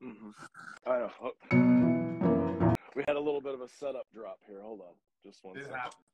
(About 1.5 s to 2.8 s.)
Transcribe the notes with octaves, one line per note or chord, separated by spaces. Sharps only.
B2 F#3 B3 C#7
E3
F#2 E3 A#3
E2 A#2 E3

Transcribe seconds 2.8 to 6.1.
We had a little bit of a setup drop here. Hold on, just one It.